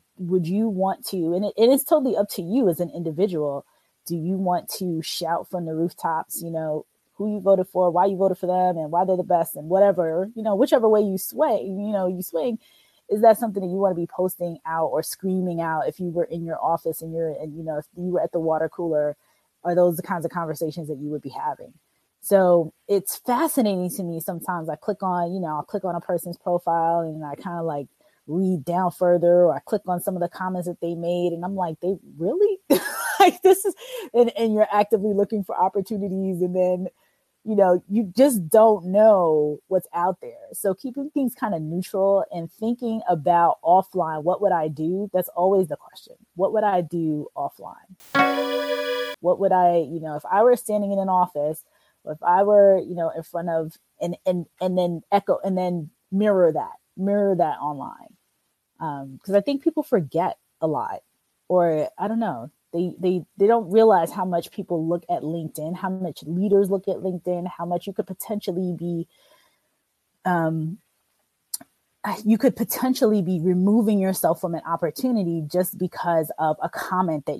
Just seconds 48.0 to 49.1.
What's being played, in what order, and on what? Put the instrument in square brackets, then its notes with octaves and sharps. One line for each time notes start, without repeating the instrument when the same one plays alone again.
[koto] C#4 F#4 [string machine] B4 D5 G#6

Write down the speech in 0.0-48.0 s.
would you want to, and it, it is totally up to you as an individual, do you want to shout from the rooftops, you know, who you voted for, why you voted for them, and why they're the best, and whatever, you know, whichever way you sway, you know, you swing. Is that something that you want to be posting out or screaming out if you were in your office and you're, and you know, if you were at the water cooler? Are those the kinds of conversations that you would be having? So it's fascinating to me. Sometimes I click on, you know, I'll click on a person's profile and I kind of like read down further or I click on some of the comments that they made and I'm like, they really like this is and, and you're actively looking for opportunities and then you know, you just don't know what's out there. So keeping things kind of neutral and thinking about offline, what would I do? That's always the question. What would I do offline?